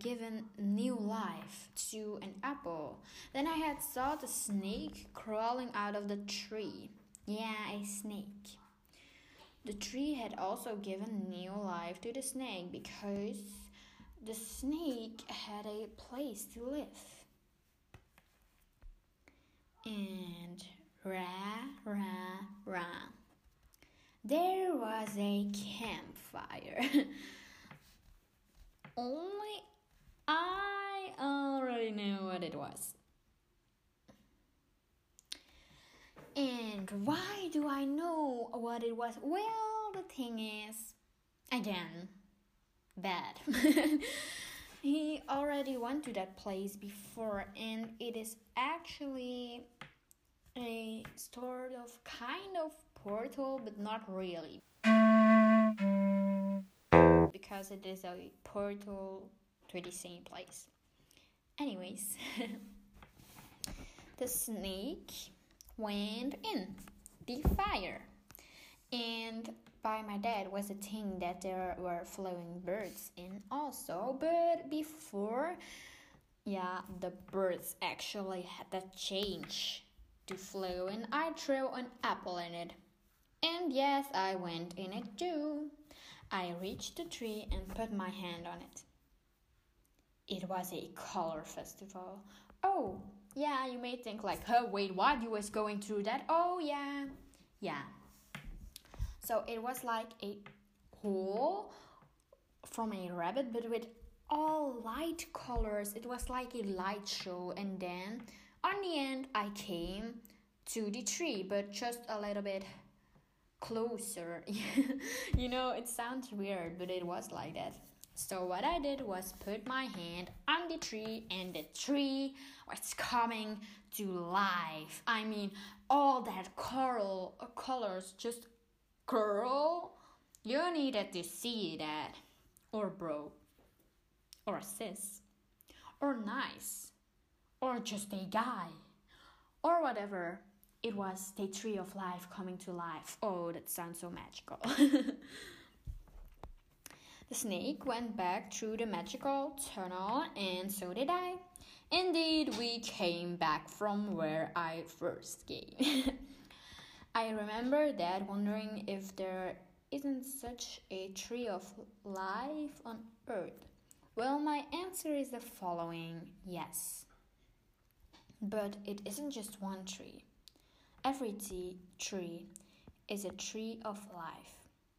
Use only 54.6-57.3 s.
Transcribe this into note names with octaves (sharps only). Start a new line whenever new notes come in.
A3
G3
E2 C5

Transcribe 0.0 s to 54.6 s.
given new life to an apple. Then I had saw the snake crawling out of the tree. Yeah, a snake. The tree had also given new life to the snake because the snake had a place to live. And Ra, ra, ra. There was a campfire. Only I already knew what it was. And why do I know what it was? Well, the thing is, again, bad. he already went to that place before, and it is actually a sort of kind of portal, but not really